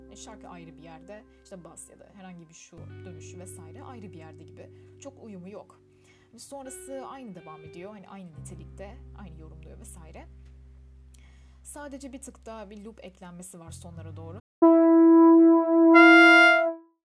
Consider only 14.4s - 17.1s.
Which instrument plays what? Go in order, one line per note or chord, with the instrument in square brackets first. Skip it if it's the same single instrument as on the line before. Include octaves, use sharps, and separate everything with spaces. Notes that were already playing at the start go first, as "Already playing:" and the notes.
[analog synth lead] E4
[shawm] F5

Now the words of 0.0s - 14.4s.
E, şarkı ayrı bir yerde, işte bas ya da herhangi bir şu dönüşü vesaire ayrı bir yerde gibi. Çok uyumu yok. Hani sonrası aynı devam ediyor. Hani aynı nitelikte, aynı yorumluyor vesaire. Sadece bir tık daha bir loop eklenmesi var sonlara doğru.